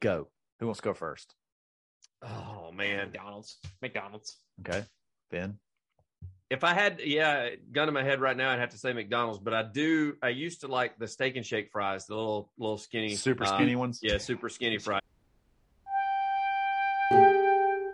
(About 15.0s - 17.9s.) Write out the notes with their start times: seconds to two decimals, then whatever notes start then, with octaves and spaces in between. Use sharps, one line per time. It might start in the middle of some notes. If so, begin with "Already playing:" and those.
15.88 G5
17.11 G4 G#4